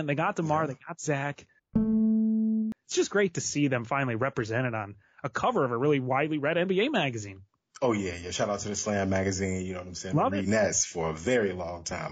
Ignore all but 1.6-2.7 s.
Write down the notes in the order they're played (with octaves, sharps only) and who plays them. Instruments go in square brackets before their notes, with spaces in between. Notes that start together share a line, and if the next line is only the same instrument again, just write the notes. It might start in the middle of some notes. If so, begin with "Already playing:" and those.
[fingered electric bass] A3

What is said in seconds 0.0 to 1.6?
They got DeMar, yeah. they got Zach.